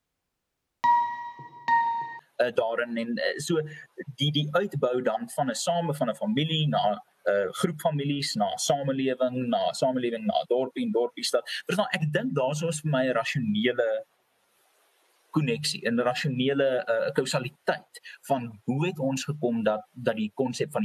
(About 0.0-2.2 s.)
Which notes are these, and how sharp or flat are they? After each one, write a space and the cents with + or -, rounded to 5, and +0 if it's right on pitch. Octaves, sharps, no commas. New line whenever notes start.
A#5 +40
A#5 -5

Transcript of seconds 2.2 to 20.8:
uh, daarin en uh, so die die uitbou dan van 'n same van 'n familie na 'n uh, groep families na samelewing, na samelewing na dorpie en dorpie stad. Verstaan, ek dink daar's vir my 'n rasionele koneksie, 'n rasionele uh, kausaliteit van hoe het ons gekom dat dat die konsep van